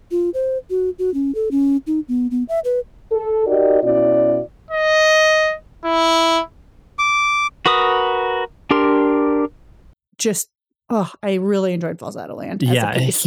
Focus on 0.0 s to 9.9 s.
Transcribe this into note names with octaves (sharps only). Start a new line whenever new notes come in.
F4
C5
F#4
F#4
C#4
A4
C#4
D#4
B3
B3
E5
B4
A4
D#4 F#4 G4 A#4 D5 D#5
B2 C#4 E4 F#4 D5
D#5
E4
D6
F#4 A#4 B4 D#6
D4 G4 A#4 C6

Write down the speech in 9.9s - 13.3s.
just. Oh, I really enjoyed Falsetto Land. Yeah, piece.